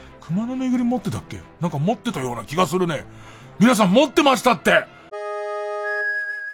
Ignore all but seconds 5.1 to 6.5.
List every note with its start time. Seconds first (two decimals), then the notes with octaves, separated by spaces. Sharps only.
5.12 G#4 D#5
5.83 G#6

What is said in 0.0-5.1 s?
熊のぬいぐるみ持ってたっけ？なんか持ってたような気がするね。皆さん持ってましたって